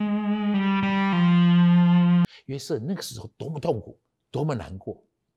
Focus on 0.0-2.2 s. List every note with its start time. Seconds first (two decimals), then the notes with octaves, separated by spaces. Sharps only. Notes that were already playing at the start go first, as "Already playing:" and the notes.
Already playing: G#3
0.54 G3
0.83 G3
1.13 F3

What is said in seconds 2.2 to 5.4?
约瑟那个时候多么痛苦，多么难过。